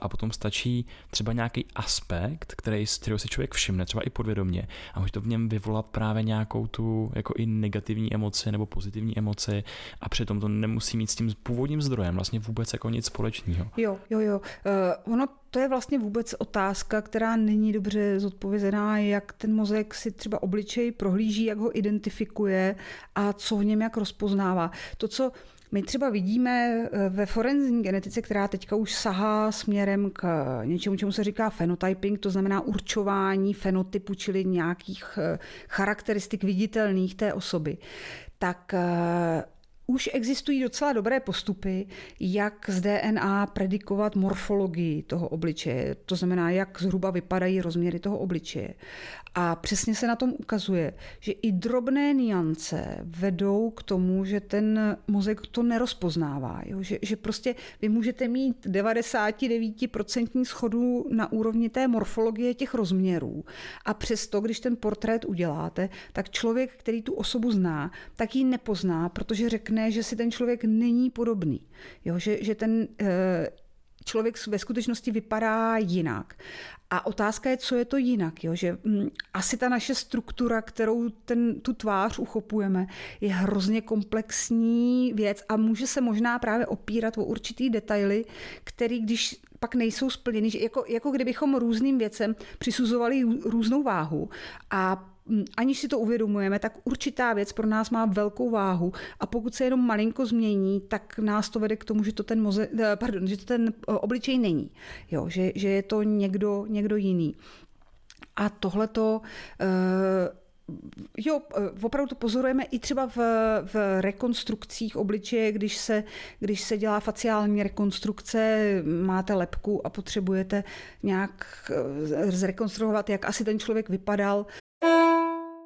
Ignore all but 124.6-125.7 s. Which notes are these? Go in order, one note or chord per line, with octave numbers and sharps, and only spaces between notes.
E4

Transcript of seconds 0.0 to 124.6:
A potom stačí třeba nějaký aspekt, který, z kterého si člověk všimne, třeba i podvědomě a může to v něm vyvolat právě nějakou tu jako i negativní emoci nebo pozitivní emoci a přitom to nemusí mít s tím původním zdrojem vlastně vůbec jako nic společného. Jo, jo, jo. Uh, ono to je vlastně vůbec otázka, která není dobře zodpovězená, jak ten mozek si třeba obličej prohlíží, jak ho identifikuje a co v něm jak rozpoznává. To, co my třeba vidíme eh, ve forenzní genetice, která teďka už sahá směrem k něčemu, čemu se říká phenotyping, to znamená určování fenotypu, čili nějakých eh, charakteristik viditelných té osoby, tak eh, už existují docela dobré postupy, jak z DNA predikovat morfologii toho obličeje, to znamená, jak zhruba vypadají rozměry toho obličeje. A přesně se na tom ukazuje, že i drobné niance vedou k tomu, že ten mozek to nerozpoznává. Jo? Že, že prostě vy můžete mít 99% schodu na úrovni té morfologie těch rozměrů. A přesto, když ten portrét uděláte, tak člověk, který tu osobu zná, tak ji nepozná, protože řekne, že si ten člověk není podobný. Jo? Že, že ten eh, člověk ve skutečnosti vypadá jinak. A otázka je, co je to jinak. Jo? Že hm, asi ta naše struktura, kterou ten, tu tvář uchopujeme, je hrozně komplexní věc a může se možná právě opírat o určitý detaily, který když pak nejsou splněny, že jako, jako kdybychom různým věcem přisuzovali různou váhu a aniž si to uvědomujeme, tak určitá věc pro nás má velkou váhu a pokud se jenom malinko změní, tak nás to vede k tomu, že to ten, moze, eh, pardon, že to ten eh, obličej není. Jo, že, že je to někdo, někdo jiný. A tohleto uh, Jo, opravdu to pozorujeme i třeba v, v rekonstrukcích obličeje, když se, když se dělá faciální rekonstrukce, máte lepku a potřebujete nějak eh, zrekonstruovat, jak asi ten člověk vypadal